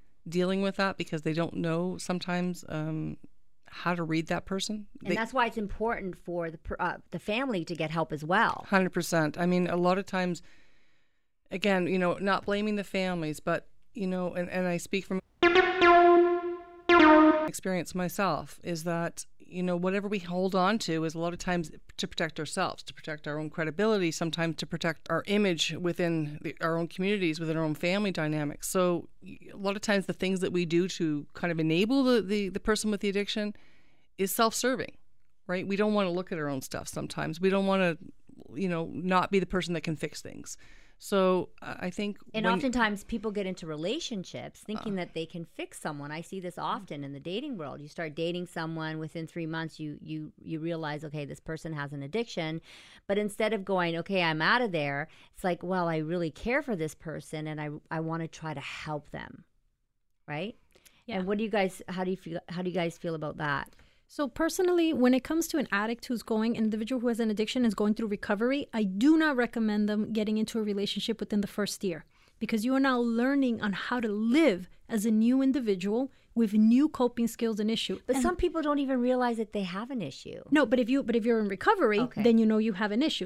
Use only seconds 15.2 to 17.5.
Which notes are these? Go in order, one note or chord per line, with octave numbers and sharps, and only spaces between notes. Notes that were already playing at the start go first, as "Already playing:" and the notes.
F4
F#4
F4
F4
D#4